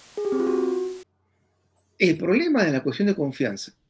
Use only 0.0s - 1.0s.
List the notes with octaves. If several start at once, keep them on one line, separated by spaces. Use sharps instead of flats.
G#4
G4
C4
F4
F#4